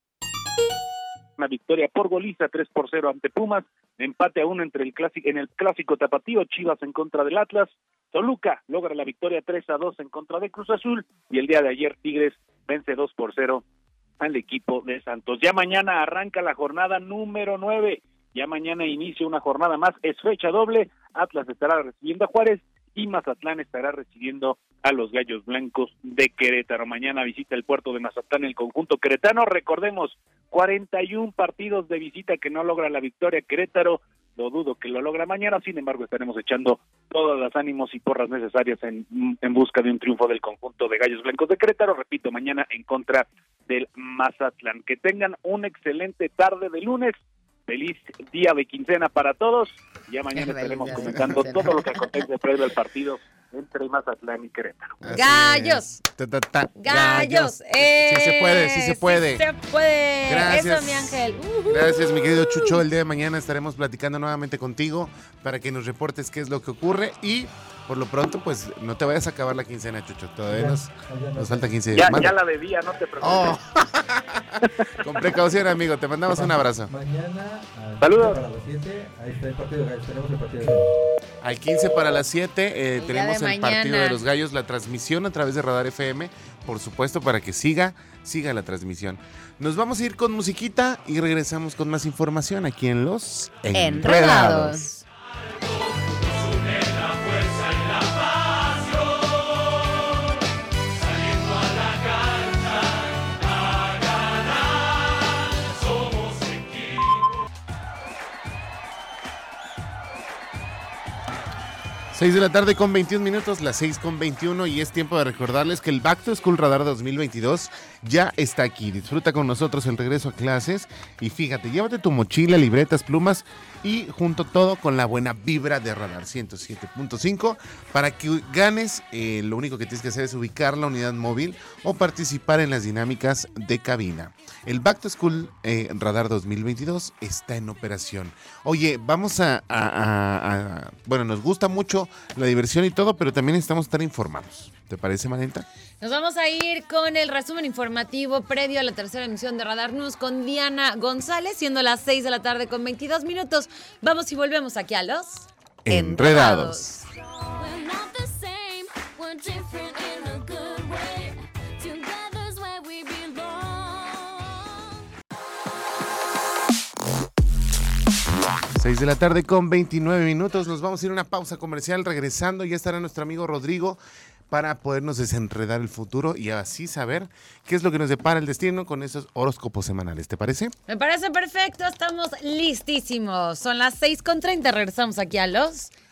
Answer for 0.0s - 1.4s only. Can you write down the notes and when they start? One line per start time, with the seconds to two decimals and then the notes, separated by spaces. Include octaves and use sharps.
0.22 A#5
0.34 D6
0.46 G#5
0.58 A#4
0.70 F#5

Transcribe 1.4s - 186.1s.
la victoria por goliza tres por cero ante Pumas, empate a uno entre el clásico, en el clásico tapatío, Chivas en contra del Atlas, Toluca logra la victoria tres a dos en contra de Cruz Azul y el día de ayer Tigres vence dos por cero al equipo de Santos. Ya mañana arranca la jornada número nueve. Ya mañana inicia una jornada más. Es fecha doble. Atlas estará recibiendo a Juárez y Mazatlán estará recibiendo a los Gallos Blancos de Querétaro. Mañana visita el puerto de Mazatlán el conjunto queretano. Recordemos, 41 partidos de visita que no logra la victoria Querétaro. Lo dudo que lo logra mañana, sin embargo estaremos echando todos los ánimos y porras necesarias en, en busca de un triunfo del conjunto de Gallos Blancos de Querétaro. Repito, mañana en contra del Mazatlán. Que tengan una excelente tarde de lunes. Feliz día de quincena para todos. Ya mañana estaremos comentando todo lo que acontece previo al partido entre Mazatlán y Querétaro. Gallos. Gallos. sí se puede, sí se puede. Sí se puede. Gracias. Eso, mi ángel. Gracias, mi querido Chucho. El día de mañana estaremos platicando nuevamente contigo para que nos reportes qué es lo que ocurre y Por lo pronto, pues no te vayas a acabar la quincena, Chucho. Todavía nos, nos falta 15 días. Ya, la debía, no te preocupes. Oh. Con precaución, amigo. Te mandamos un abrazo. Mañana a Saludos. para las 7, ahí está el partido gallos. Tenemos el partido gallos. Al 15 para las 7 eh, tenemos el partido de los gallos, la transmisión a través de Radar FM, por supuesto, para que siga, siga la transmisión. Nos vamos a ir con musiquita y regresamos con más información aquí en Los Enredados. Seis de la tarde con 21 minutos, las 6 con 21 y es tiempo de recordarles que el Back to School Radar 2022 ya está aquí. Disfruta con nosotros el regreso a clases y fíjate, llévate tu mochila, libretas, plumas y junto todo con la buena vibra de Radar 107.5 para que ganes. eh, lo único que tienes que hacer es ubicar la unidad móvil o participar en las dinámicas de cabina. El Back to School eh, Radar 2022 está en operación. Oye, vamos a, Bueno, nos gusta mucho la diversión y todo, pero también necesitamos estar informados. ¿Te parece, Malenta? Nos vamos a ir con el resumen informativo previo a la tercera emisión de Radar News con Diana González, siendo las 6 de la tarde con 22 minutos. Vamos y volvemos aquí a los Enredados. 6 de la tarde con 29 minutos. Nos vamos a ir a una pausa comercial. Regresando, ya estará nuestro amigo Rodrigo para podernos desenredar el futuro y así saber qué es lo que nos depara el destino con esos horóscopos semanales. ¿Te parece? Me parece perfecto, estamos listísimos. Son las 6 con 30, regresamos aquí a los